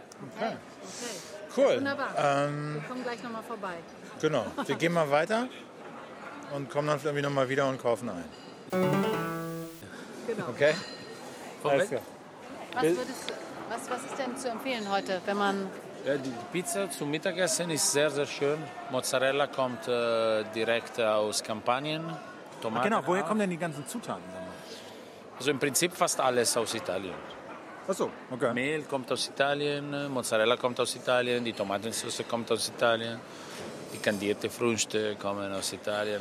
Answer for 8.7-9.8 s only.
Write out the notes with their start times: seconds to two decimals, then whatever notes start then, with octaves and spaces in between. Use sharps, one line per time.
8.73 F#3
8.83 D3
8.93 G3
9.03 A3
9.13 E3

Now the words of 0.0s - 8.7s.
Okay. Cool. Wunderbar. Ähm, Wir kommen gleich nochmal vorbei. genau. Wir gehen mal weiter und kommen dann irgendwie nochmal wieder und kaufen ein.